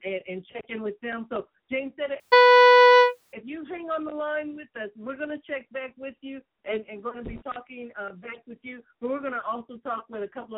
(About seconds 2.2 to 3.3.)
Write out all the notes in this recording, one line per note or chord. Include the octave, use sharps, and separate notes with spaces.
B4